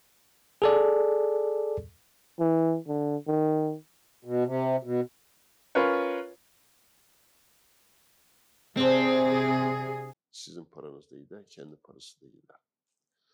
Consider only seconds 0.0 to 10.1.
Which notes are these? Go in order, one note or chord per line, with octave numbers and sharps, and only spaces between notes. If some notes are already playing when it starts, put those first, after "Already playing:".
G#4 A4 D5
E3
D3
D#3
B2
C3
B2
C#4 F4 A#4 B4 C#5
C3 C4 D4 G#4 C5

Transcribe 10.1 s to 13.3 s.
sizin paranız da gider, kendi parası da gider.